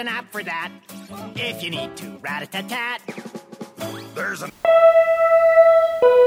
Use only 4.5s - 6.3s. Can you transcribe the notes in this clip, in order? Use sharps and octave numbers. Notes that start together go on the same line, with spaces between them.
E5
B4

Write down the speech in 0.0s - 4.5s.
an app for that. If you need to rat-a-tat-tat, there's